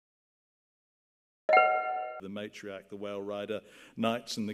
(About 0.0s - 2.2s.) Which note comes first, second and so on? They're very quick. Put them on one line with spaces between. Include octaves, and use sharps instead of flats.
D#5 F#5 B4